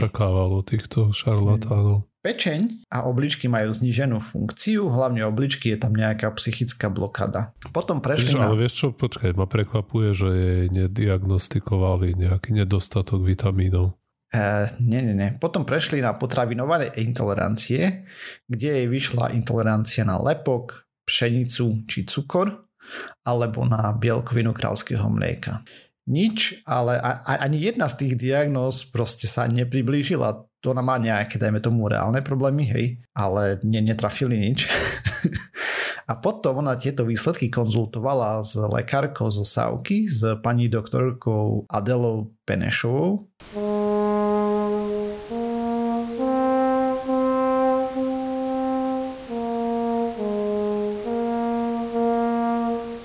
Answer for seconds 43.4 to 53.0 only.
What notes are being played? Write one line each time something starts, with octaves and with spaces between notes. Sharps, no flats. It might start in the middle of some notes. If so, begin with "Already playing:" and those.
G#3
A#3
C4
C4
C4
A#3
G#3
A#3
A#3